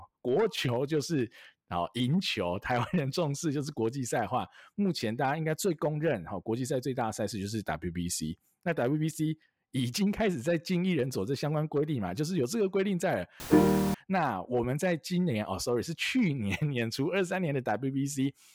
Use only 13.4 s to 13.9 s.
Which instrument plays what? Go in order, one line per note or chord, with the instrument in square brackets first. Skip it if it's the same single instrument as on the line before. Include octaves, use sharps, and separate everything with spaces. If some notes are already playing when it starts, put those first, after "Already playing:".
[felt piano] D#2 D#3 G3 F4 A#4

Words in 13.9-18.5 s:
那我们在今年哦，sorry 是去年 年初二三年的 WBC。